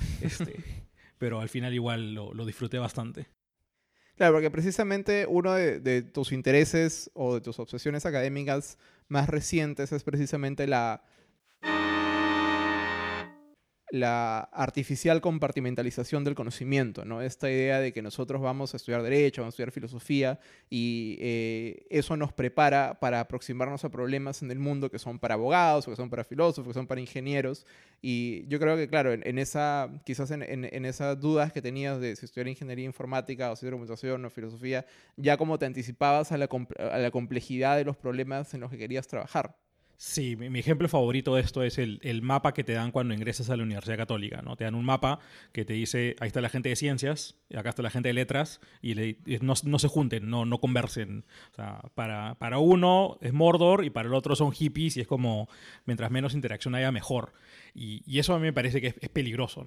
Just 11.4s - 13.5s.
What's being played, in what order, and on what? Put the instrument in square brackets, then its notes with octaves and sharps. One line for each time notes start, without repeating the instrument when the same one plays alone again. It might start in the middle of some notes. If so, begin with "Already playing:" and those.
[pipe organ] F2 G#3 A5 [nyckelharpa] D4 D#5 [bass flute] D#4 [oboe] A#5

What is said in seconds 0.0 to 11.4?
Este, pero al final igual lo, disfruté bastante. Claro, porque precisamente uno de, tus intereses o de tus obsesiones académicas más recientes es precisamente la,